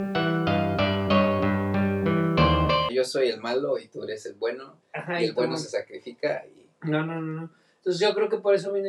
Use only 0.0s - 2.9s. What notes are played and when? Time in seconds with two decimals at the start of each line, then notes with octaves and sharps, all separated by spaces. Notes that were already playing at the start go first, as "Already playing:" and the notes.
Already playing: G3
0.15 E3 E5 F#5
0.47 G2 D#5 F5
0.79 G2 D5 E5
1.10 G2 C#5 D#5
1.42 G2
1.74 G3
2.06 E3
2.37 D#2 C5 D5
2.69 C5 D5